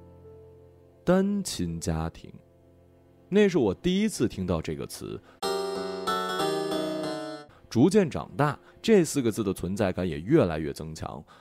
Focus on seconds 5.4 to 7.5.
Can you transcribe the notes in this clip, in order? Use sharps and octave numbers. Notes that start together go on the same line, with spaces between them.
F#2 G4 A#4
F#2
F#2 F#4 A4
F#4
D#3 D#4 G4
F#2 D#4
D3